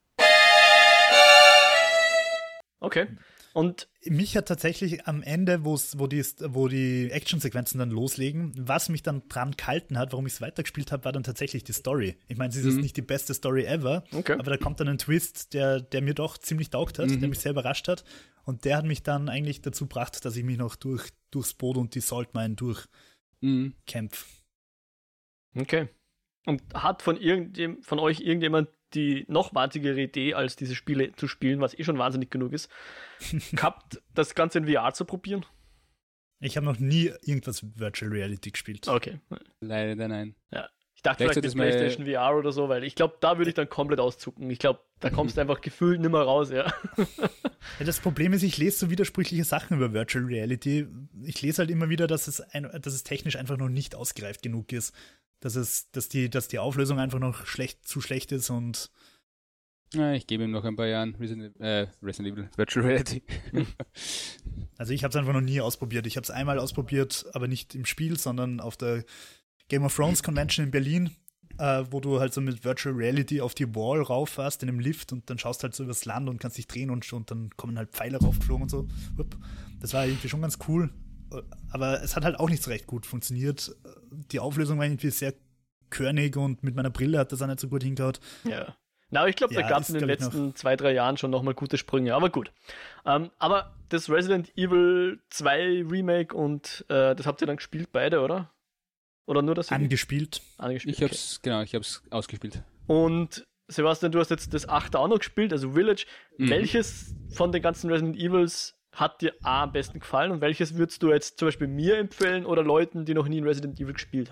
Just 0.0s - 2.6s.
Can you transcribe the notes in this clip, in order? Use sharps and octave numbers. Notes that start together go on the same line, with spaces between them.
D#5 F5 G#5 A6
D5 F#5 G#5 F6
E5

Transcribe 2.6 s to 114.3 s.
Okay. Und mich hat tatsächlich am Ende, wo's, wo die, wo die Actionsequenzen dann loslegen, was mich dann dran kalten hat, warum ich es weitergespielt habe, war dann tatsächlich die Story. Ich meine, sie ist mhm. nicht die beste Story ever, okay. aber da kommt dann ein Twist, der, der mir doch ziemlich taugt hat, mhm. der mich sehr überrascht hat. Und der hat mich dann eigentlich dazu gebracht, dass ich mich noch durch, durchs Boot und die Saltmine durchkämpfe. Mhm. Okay. Und hat von irgendjem, von euch irgendjemand die noch wahnsinnigere Idee, als diese Spiele zu spielen, was eh schon wahnsinnig genug ist, gehabt, das Ganze in VR zu probieren? Ich habe noch nie irgendwas Virtual Reality gespielt. Okay. Leider nein. Ja. Ich dachte vielleicht, vielleicht mit PlayStation VR oder so, weil ich glaube, da würde ich dann komplett auszucken. Ich glaube, da kommst du einfach gefühlt nimmer raus, ja. ja. Das Problem ist, ich lese so widersprüchliche Sachen über Virtual Reality. Ich lese halt immer wieder, dass es, ein, dass es technisch einfach noch nicht ausgereift genug ist dass es, dass die, dass die Auflösung einfach noch schlecht, zu schlecht ist und ja, ich gebe ihm noch ein paar Jahren Resident, äh, Resident Evil Virtual Reality. also ich habe es einfach noch nie ausprobiert. Ich habe es einmal ausprobiert, aber nicht im Spiel, sondern auf der Game of Thrones Convention in Berlin, äh, wo du halt so mit Virtual Reality auf die Wall rauffährst in einem Lift und dann schaust halt so übers Land und kannst dich drehen und, und dann kommen halt Pfeile raufgeflogen und so. Das war irgendwie schon ganz cool aber es hat halt auch nicht so recht gut funktioniert. Die Auflösung war irgendwie sehr körnig und mit meiner Brille hat das auch nicht so gut hingehaut. Ja. Na, ich glaube, ja, da gab es in den letzten zwei, drei Jahren schon nochmal gute Sprünge, aber gut. Ähm, aber das Resident Evil 2 Remake und äh, das habt ihr dann gespielt, beide, oder? Oder nur das? Angespielt. Angespielt. Ich hab's, okay. genau, ich hab's ausgespielt. Und Sebastian, du hast jetzt das achte auch noch gespielt, also Village. Mhm. Welches von den ganzen Resident Evils hat dir A am besten gefallen und welches würdest du jetzt zum Beispiel mir empfehlen oder Leuten, die noch nie in Resident Evil gespielt